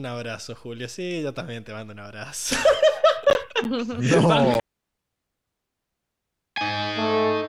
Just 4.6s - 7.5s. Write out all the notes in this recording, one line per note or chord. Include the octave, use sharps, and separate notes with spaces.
D#4 G#5
A3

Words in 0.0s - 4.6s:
abrazo, Julio. Sí, yo también te mando un abrazo. No. Van